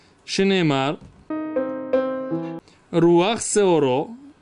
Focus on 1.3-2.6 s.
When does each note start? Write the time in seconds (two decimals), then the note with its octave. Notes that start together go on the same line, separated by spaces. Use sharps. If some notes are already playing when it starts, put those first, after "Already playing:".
Already playing: D#4
1.56 C4
1.93 C4
2.31 E3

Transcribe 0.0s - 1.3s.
Шинемар,